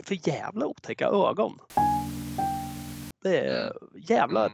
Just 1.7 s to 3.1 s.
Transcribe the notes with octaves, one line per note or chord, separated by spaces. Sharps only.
D#2 C#3 F#3 A#3 D4 G#5
G5